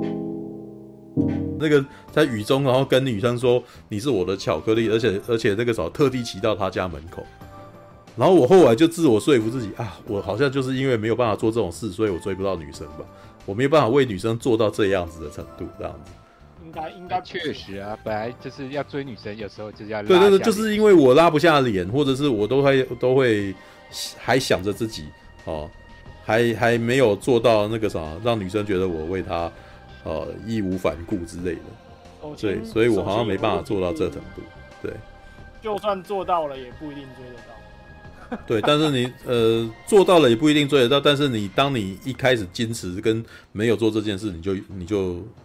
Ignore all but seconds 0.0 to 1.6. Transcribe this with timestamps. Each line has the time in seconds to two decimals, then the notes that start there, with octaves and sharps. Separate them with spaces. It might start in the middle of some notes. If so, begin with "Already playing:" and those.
Already playing: C2 C3 E3 G#3 C4
1.17 F#1 F#2 D#3 G3 A#3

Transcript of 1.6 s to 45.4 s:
那个在雨中，然后跟女生说你是我的巧克力，而且而且那个时候特地骑到她家门口，然后我后来就自我说服自己啊，我好像就是因为没有办法做这种事，所以我追不到女生吧。我没有办法为女生做到这样子的程度，这样子。应该应该确实啊，本来就是要追女生，有时候就是要对对对，就是因为我拉不下脸，或者是我都会都会还想着自己哦，还还没有做到那个啥，让女生觉得我为她呃义无反顾之类的。对，所以我好像没办法做到这程度。对，就算做到了，也不一定追得到。对，但是你呃做到了也不一定追得到。但是你当你一开始坚持跟没有做这件事，你就你就